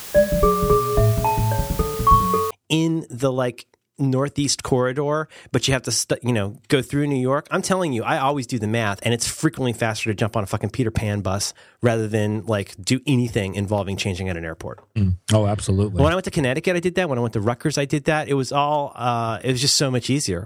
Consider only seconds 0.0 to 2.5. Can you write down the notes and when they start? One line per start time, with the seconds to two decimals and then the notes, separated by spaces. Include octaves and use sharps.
0.15 G#3 D5
0.32 E3
0.42 F#3 G#4
0.62 C#3
0.70 B2 G#4
0.97 A2 E5
1.17 B2
1.24 A5
1.37 A2
1.51 C#5
1.58 C#3
1.70 C#3
1.79 D3 A4
1.99 B2
2.07 G#2 C#6
2.20 F#2
2.34 A4